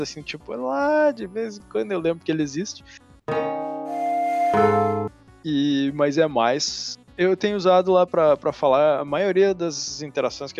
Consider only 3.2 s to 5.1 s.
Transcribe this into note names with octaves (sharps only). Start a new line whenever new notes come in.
D#3 C#4
F5
G#2 A4